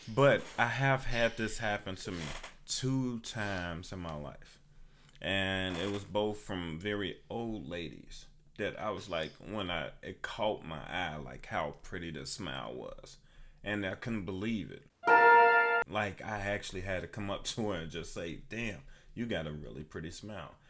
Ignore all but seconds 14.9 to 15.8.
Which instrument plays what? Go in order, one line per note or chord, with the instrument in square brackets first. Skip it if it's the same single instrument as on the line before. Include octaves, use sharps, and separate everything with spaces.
[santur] A#4 A5 [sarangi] F5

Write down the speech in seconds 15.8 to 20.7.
Like I actually had to come up to her and just say, "Damn, you got a really pretty smile."